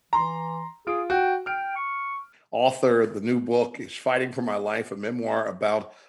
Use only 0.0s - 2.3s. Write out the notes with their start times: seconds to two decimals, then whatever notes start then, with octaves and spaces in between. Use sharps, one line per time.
0.13 E3 A#5 C6
0.87 F4 G#4 D7
1.10 F#4 G5
1.46 G5 F6 D7
1.76 C#6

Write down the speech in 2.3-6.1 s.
author. The new book is Fighting for My Life, a memoir about